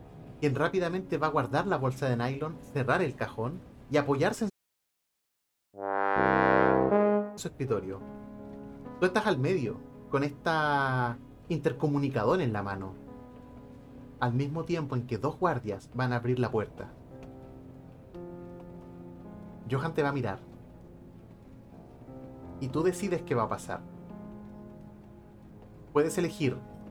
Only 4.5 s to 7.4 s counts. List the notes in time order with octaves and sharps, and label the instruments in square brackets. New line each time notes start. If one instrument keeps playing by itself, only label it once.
[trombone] G2
[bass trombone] C2
G#3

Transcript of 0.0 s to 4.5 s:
quien rápidamente va a guardar la bolsa de nylon, cerrar el cajón y apoyarse en